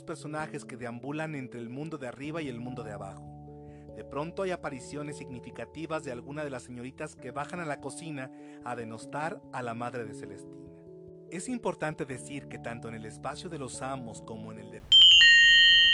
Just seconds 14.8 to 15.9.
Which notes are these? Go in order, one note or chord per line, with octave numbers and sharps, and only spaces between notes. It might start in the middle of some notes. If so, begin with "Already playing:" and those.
G7
F#7
F7
A#6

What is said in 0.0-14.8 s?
personajes que deambulan entre el mundo de arriba y el mundo de abajo. De pronto hay apariciones significativas de alguna de las señoritas que bajan a la cocina a denostar a la madre de Celestina. Es importante decir que tanto en el espacio de los amos como en el de